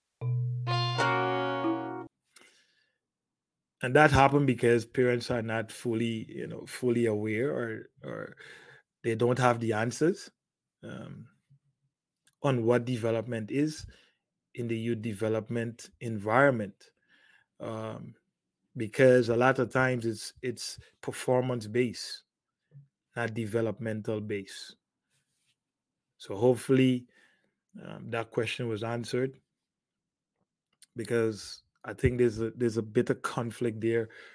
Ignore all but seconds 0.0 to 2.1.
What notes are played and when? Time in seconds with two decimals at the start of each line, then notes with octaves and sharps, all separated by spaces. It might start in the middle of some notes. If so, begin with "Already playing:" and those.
0.21 B2
0.67 B2 F4 F5
0.98 A#3 C#4 F#4 A#4
1.64 E4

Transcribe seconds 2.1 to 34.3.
and that happened because parents are not fully, you know, fully aware or or they don't have the answers um, on what development is in the youth development environment. Um, because a lot of times it's it's performance based, not developmental based. So hopefully um, that question was answered because I think there's a there's a bit of conflict there